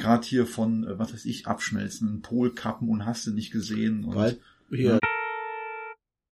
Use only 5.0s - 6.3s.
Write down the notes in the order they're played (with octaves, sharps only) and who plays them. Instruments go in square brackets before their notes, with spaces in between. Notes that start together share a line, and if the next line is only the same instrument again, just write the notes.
[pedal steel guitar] A4 A#4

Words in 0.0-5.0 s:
Gerade hier von, äh, was weiß ich, abschmelzenden Polkappen und hast du nicht gesehen. Und, Weil hier Ja.